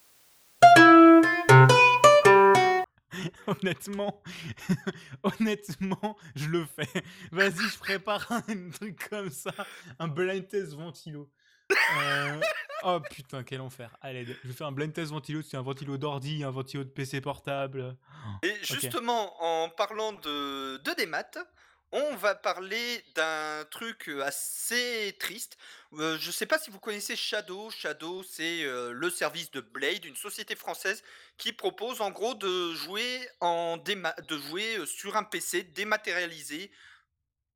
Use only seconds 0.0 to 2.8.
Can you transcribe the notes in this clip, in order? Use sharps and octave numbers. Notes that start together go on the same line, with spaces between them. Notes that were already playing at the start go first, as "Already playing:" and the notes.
F5
E4
F4
C3
B4
D5
G3
F#4